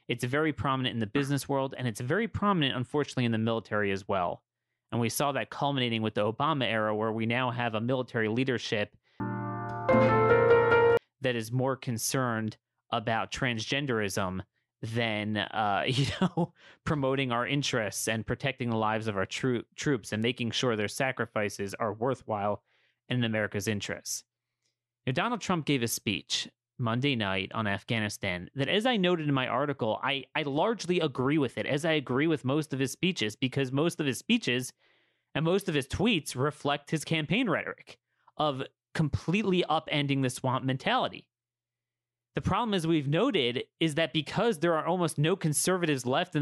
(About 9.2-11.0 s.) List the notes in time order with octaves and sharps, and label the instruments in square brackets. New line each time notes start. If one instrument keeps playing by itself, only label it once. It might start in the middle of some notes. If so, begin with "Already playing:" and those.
Already playing: [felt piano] A#2 G3 D4
A#2 A3 C4 C5
A4
A#4
A#4
A#4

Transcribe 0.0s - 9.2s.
It's very prominent in the business world, and it's very prominent, unfortunately, in the military as well. And we saw that culminating with the Obama era, where we now have a military leadership